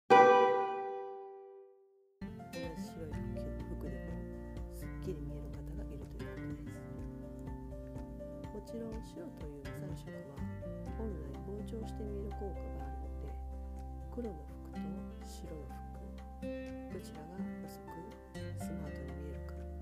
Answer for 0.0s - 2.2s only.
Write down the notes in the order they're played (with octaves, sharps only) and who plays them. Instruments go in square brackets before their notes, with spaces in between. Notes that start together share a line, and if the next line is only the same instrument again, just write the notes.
[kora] G4 B4